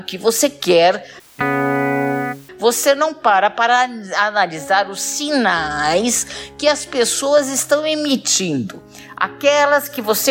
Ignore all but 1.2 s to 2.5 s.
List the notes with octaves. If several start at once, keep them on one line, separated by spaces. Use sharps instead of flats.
C#3 B3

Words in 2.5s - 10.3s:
você não para para analisar os sinais que as pessoas estão emitindo. Aquelas que você